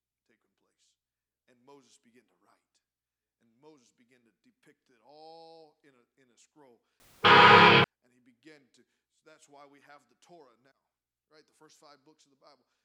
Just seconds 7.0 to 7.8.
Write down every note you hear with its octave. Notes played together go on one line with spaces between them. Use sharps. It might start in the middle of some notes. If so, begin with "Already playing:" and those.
G#2 F3 G#4 A#4 B4